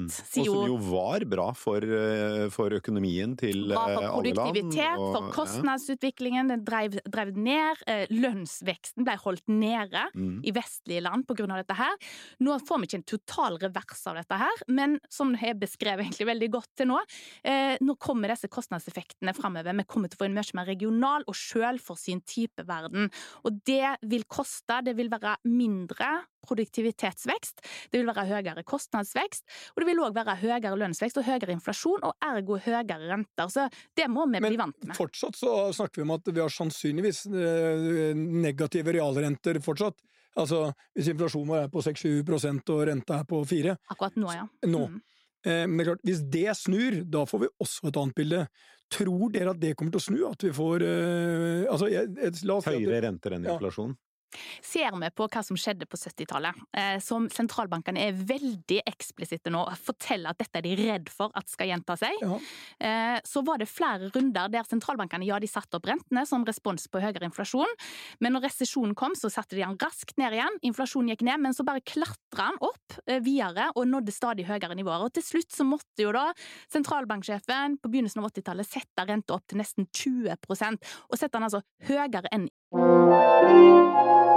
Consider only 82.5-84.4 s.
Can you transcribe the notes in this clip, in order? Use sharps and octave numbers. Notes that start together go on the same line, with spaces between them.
F3 B3
B4 C5 D5 E5 G5 A5
D#2 G3 D4 F4
B2 F4 C5 F5 G#5